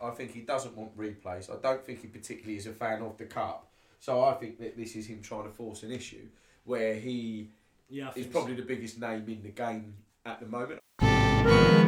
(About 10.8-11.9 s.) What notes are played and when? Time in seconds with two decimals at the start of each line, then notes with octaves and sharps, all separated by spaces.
11.01 A1 G#2 C3 G4 A4
11.46 D#3 F3 G#3 B3 A#4 C#6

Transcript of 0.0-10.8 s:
I think he doesn't want replays. I don't think he particularly is a fan of the cup. So I think that this is him trying to force an issue where he yeah, is think probably the biggest name in the game at the moment.